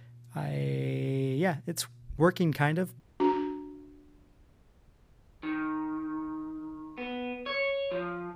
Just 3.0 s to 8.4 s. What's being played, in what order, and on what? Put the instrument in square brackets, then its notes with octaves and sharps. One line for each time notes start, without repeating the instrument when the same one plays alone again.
[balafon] D4 F#4 A#5
[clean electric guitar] D#3
B3
C#5
F3